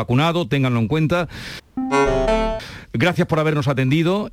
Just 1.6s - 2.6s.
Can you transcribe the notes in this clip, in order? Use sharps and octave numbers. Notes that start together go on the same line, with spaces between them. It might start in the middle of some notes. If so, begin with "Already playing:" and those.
C4
C#3
D1 C3
A3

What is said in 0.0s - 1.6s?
vacunado, ténganlo en cuenta.